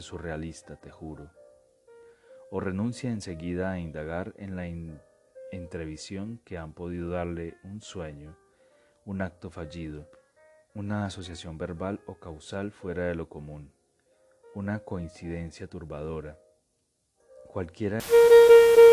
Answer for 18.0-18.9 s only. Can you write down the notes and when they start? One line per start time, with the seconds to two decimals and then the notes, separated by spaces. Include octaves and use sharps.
18.10 A#4
18.30 A#4
18.49 A#4
18.76 A#4